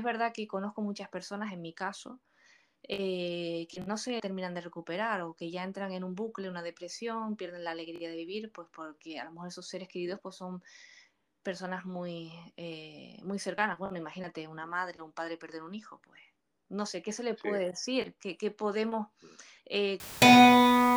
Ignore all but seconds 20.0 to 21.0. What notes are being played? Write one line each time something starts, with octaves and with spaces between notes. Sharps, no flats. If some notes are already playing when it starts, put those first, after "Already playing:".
B3